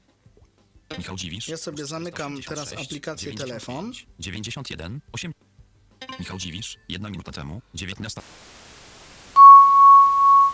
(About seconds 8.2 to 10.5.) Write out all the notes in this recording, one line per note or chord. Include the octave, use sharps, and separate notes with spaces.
C#6